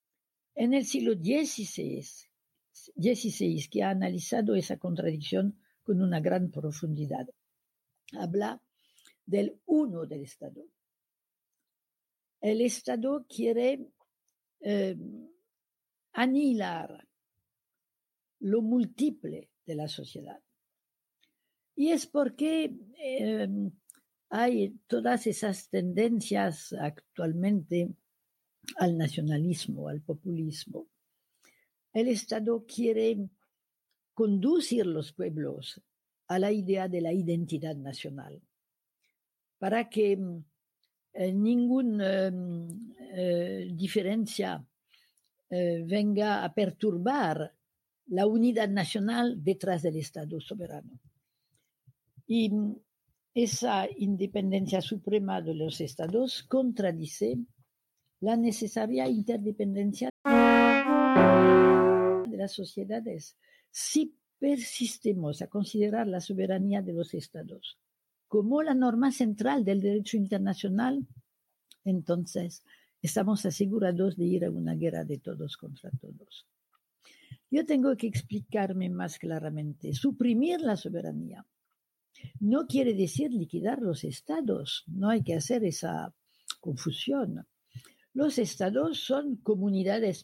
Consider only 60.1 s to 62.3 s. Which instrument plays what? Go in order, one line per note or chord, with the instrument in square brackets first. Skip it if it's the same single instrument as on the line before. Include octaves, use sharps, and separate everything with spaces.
[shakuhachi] A#3 [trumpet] C#4
[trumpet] C4 [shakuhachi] D4
[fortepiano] A2 F#3 [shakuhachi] F#4